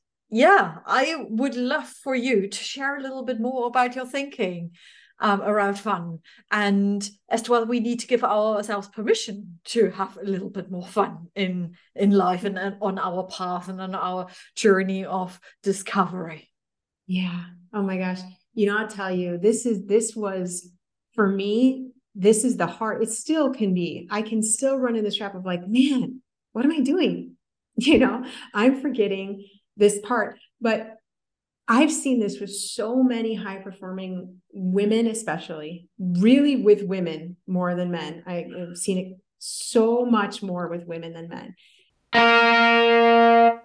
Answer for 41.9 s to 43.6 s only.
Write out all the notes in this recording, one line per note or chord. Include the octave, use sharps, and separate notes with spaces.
A#3 A#4